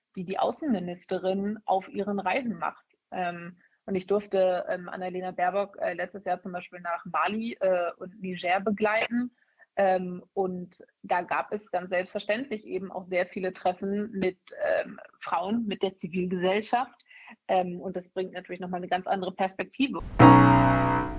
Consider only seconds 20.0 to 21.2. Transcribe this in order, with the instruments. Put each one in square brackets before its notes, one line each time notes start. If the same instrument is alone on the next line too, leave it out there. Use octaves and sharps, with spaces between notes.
[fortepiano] B1 F#3 C#4 A#5